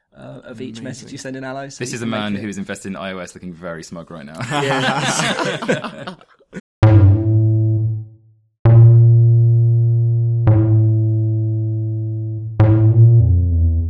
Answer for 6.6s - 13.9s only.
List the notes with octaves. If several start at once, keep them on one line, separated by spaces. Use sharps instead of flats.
A2
G2
A2
A#2
A2
A2
A#2
F2
E2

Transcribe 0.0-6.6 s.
uh, of each message you send in Allo. so This is a man who is invested in iOS, looking very smug right now. Yeah.